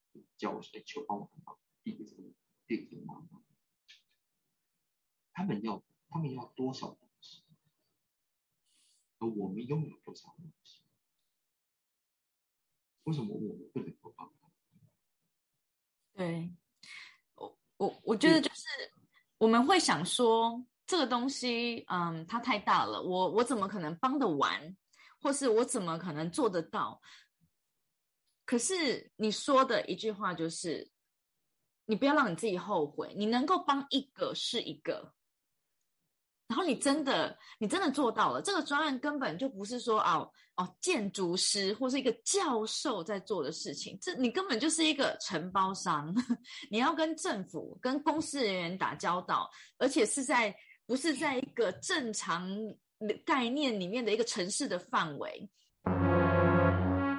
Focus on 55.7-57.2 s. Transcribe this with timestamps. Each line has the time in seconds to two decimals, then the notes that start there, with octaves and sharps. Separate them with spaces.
55.86 F#2 E3 F3 C#4
56.80 C#4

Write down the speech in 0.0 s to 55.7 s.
叫我说：“哎，求帮我递给这个递给这个妈妈。”他们要他们要多少东西，而我们拥有多少东西？为什么我们不能够帮他？对，我我我觉得就是我们会想说这个东西，嗯，它太大了，我我怎么可能帮得完，或是我怎么可能做得到？可是你说的一句话就是，你不要让你自己后悔，你能够帮一个是一个。然后你真的，你真的做到了。这个专案根本就不是说哦哦，建筑师或是一个教授在做的事情，这你根本就是一个承包商，你要跟政府、跟公司人员打交道，而且是在不是在一个正常概念里面的一个城市的范围，